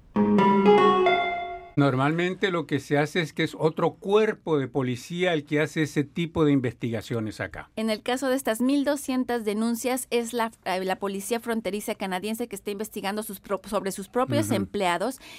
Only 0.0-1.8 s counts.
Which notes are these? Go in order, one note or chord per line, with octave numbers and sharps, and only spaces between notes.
G#2
G3
G#4
F#4
F5